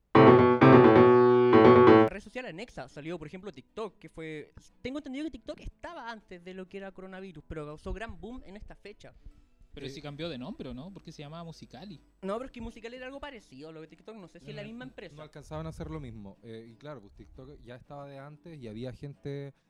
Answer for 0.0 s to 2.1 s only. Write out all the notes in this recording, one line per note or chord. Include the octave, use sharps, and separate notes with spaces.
A2 C3
B2
B2
A2 C3
B2
A2
B2
A2
B2
B2
A2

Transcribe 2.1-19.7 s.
redes sociales anexas salió, por ejemplo, TikTok, que fue... Tengo entendido que TikTok estaba antes de lo que era coronavirus, pero causó gran boom en esta fecha. Pero Eh, sí cambió de nombre, ¿o ¿no? Porque se llamaba Musicali. No, pero es que musical era algo parecido a lo de TikTok, no sé si es la No, misma empresa. No alcanzaban a hacer lo mismo. Eh, y claro, pues TikTok ya estaba de antes y había gente